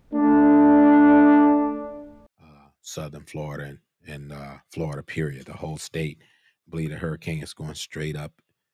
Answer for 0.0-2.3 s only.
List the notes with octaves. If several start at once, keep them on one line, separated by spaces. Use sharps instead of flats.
A3 D4